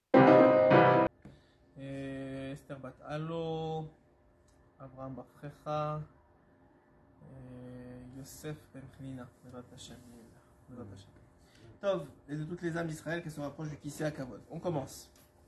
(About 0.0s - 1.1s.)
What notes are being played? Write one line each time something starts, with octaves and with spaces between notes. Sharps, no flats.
C2 C3 E3 G3 C4
D#4
C4
C2 C3 E3 G3